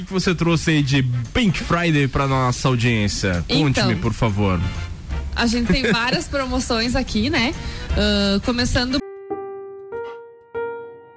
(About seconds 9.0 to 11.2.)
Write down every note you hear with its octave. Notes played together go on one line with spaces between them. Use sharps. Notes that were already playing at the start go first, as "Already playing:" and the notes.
Already playing: G4
G4
A#4
A#4